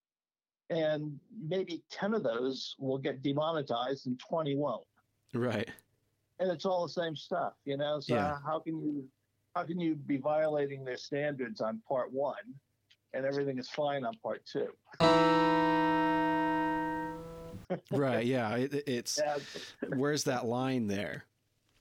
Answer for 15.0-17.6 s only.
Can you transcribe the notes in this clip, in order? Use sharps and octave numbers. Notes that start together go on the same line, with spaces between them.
E3 D#4 E4